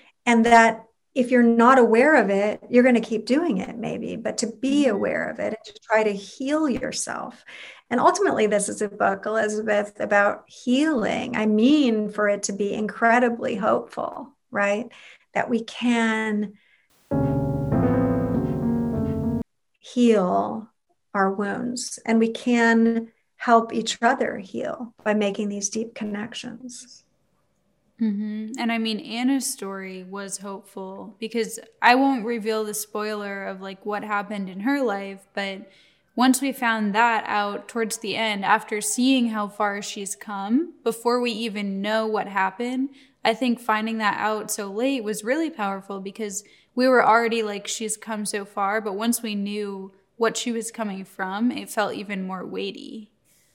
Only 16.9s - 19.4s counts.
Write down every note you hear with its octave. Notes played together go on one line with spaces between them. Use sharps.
E1 D2 C3 C#4
A1 A2 F3 C4
B3
C4
D#2 C#3 F#3
A#3
G1 F2 C#3 A3
A#3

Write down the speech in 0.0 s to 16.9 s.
and that if you're not aware of it, you're going to keep doing it, maybe, but to be mm-hmm. aware of it and to try to heal yourself. And ultimately, this is a book, Elizabeth, about healing. I mean, for it to be incredibly hopeful, right? That we can